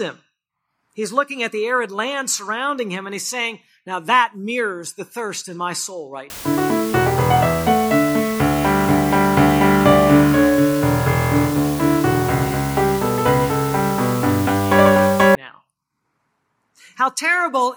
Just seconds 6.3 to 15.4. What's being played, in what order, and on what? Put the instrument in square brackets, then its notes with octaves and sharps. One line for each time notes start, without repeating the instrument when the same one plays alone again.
[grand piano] D3 E4
F#4
A3 E4
E1 F#4
G4
E1 B4
F#5
E2 E5
A3 F#5
D3 E5
A3
D2
G3
D2
G3
D2
G3
D2 D5
D3
D3 C#5
D3
E1
E1
D3
D2
D3 E4
E1 F#4
C#2
C#2
G3 G4
B2 A4
A4
C#2 B4
C#2 A4
G3
B2
G2
G2
G3 C#5
D5
C#5
G3
G3 C#5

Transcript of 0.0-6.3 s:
him. He's looking at the arid land surrounding him and he's saying, now that mirrors the thirst in my soul right